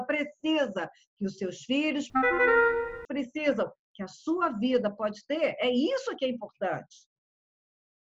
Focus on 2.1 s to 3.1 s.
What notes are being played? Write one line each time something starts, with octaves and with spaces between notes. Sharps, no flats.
C4
B4
F4
B4
A#4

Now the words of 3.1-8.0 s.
precisam, que a sua vida pode ter. É isso que é importante.